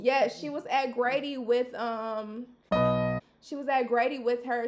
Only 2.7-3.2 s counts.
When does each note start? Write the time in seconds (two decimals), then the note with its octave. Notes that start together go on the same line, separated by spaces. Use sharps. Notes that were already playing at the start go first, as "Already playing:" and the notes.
2.71 B1 B2 D#5